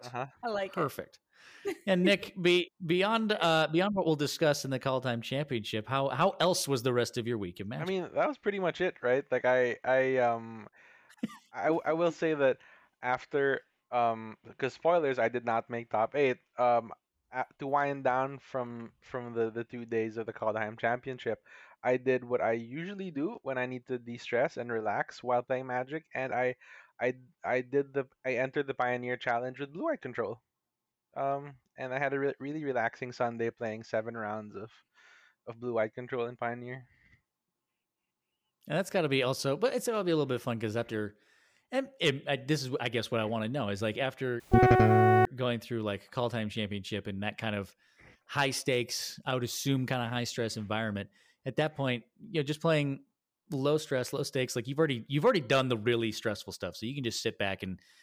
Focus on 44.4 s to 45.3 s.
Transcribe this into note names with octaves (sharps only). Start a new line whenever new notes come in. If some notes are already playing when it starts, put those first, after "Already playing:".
A#2 F#4
B2
A#2
A2
F#4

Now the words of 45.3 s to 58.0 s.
going through like Kaldheim Championship and that kind of high stakes, I would assume kind of high stress environment. At that point, you know, just playing low stress, low stakes, like you've already you've already done the really stressful stuff, so you can just sit back and